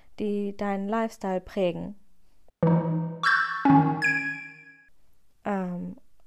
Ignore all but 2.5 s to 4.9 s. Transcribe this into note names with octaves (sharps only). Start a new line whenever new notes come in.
E3 D#4
C#6 E6 F#6 G6 A6
D#3 C#4
G#6 D7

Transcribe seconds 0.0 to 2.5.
die deinen Lifestyle prägen,